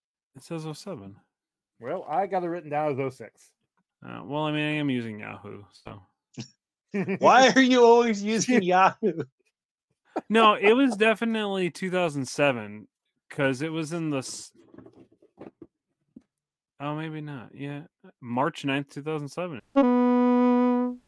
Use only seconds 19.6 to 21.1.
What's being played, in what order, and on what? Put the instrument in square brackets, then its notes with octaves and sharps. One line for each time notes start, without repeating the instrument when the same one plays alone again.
[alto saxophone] C#4
B3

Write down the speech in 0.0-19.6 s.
it says 07. Well, I got it written down as 06. Uh, well, I mean, I am using Yahoo, so Why are you always using Yahoo? no, it was definitely 2007 because it was in the. s- Oh, maybe not. Yeah, March 9th, 2007.